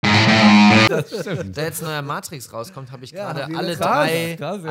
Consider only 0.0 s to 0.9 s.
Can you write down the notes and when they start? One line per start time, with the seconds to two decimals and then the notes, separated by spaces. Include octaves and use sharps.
0.05 G#2
0.14 A2
0.28 A2
0.42 G#2
0.70 A2